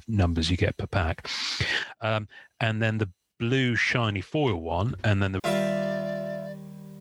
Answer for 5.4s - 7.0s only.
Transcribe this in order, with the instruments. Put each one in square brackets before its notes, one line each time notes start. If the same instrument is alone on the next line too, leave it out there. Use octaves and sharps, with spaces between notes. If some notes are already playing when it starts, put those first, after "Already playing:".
[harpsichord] D#2 G3 [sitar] F4 E5 [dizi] D5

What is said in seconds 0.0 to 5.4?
of numbers you get per pack. Um, and then the blue shiny foil one, and then the